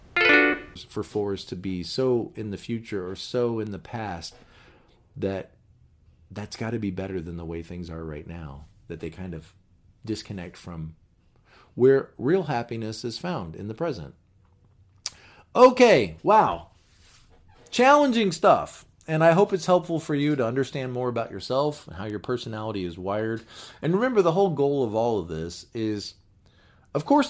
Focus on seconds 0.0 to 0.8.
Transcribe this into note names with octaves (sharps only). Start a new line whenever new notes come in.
D4 F4 F#4 A4 B4